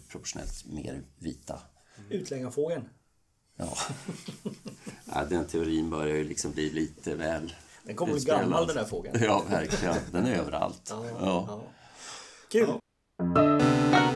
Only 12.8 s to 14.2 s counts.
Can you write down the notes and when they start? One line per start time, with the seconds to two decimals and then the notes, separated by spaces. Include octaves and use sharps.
13.19 F2
13.36 D3 D#5 E5 E6
13.60 D2 C3 B3
13.93 F#4 A#4 F#5